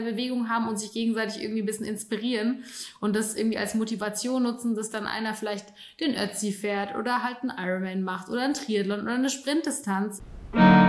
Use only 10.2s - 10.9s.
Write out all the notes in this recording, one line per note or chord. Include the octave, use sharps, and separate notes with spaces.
D3 F#3 A#3 D#4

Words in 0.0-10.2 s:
Bewegung haben und sich gegenseitig irgendwie ein bisschen inspirieren und das irgendwie als Motivation nutzen, dass dann einer vielleicht den Ötzi fährt oder halt einen Ironman macht oder einen Triathlon oder eine Sprintdistanz.